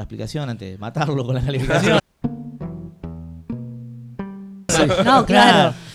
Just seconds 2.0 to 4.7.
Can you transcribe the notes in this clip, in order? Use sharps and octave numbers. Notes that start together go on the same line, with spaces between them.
D3 A#3 B3
F1 E3 F#3
E2
B2 A#3
G3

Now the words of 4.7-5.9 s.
Sí. No, claro,